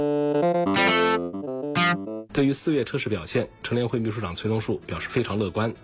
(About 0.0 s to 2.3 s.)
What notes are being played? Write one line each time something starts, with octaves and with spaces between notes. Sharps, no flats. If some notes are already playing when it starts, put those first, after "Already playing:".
Already playing: D3
D3
F3
F3
G2
F2 G3
A3
G2
D3
C3
D3
G2 F3
G2
A2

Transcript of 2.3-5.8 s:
对于四月车市表现，乘联会秘书长崔东树表示非常乐观。